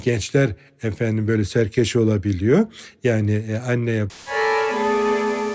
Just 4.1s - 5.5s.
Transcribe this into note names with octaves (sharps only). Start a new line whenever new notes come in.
A4 A#4 C#5 D5 G#5 B5
A3 B3 G#4 A4 D5